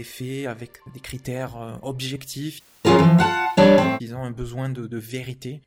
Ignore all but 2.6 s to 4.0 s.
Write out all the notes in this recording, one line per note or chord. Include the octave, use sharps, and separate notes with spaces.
F#3 C#4 F4 G#4 A#4
E3 F3
F4 F#5 A5
G3 D4 C#5
A2 C4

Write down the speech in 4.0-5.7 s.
Ils ont un besoin de, de vérité.